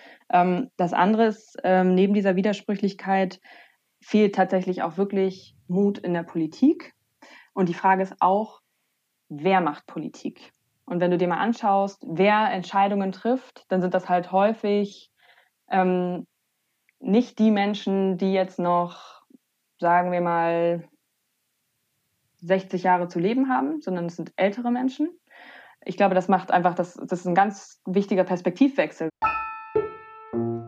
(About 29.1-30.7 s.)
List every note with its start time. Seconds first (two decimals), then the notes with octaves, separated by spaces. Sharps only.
29.22 A5 E6 D#7
29.75 A4
30.33 A#2